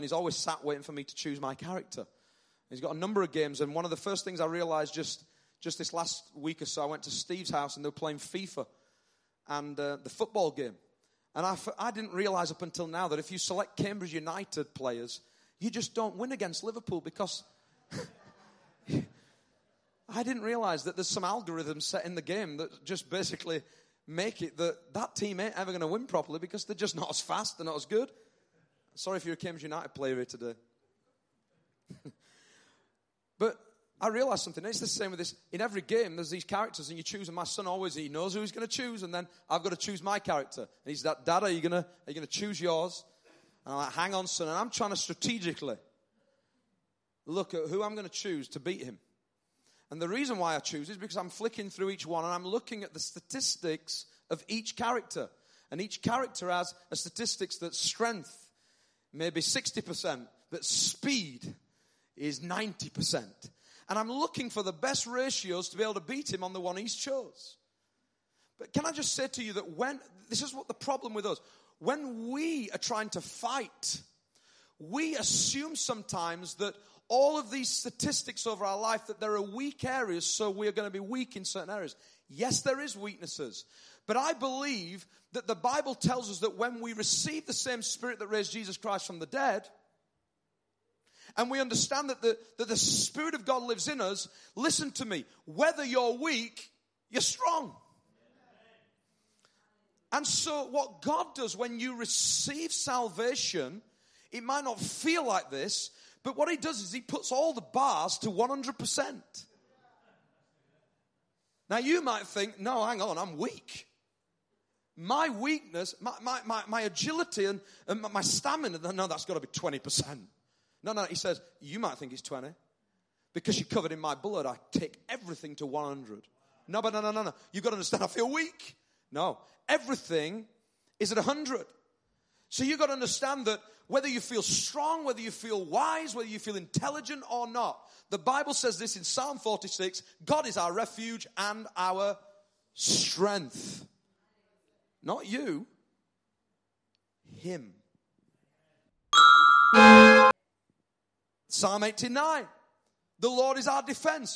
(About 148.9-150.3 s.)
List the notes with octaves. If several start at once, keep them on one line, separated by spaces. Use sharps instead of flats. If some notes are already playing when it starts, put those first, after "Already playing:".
D6 E6 F6
A3 C5 G#5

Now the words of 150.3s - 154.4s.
Psalm 89. The Lord is our defense.